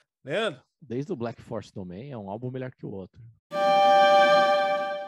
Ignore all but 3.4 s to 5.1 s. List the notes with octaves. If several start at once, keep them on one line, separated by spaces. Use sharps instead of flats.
D5 G5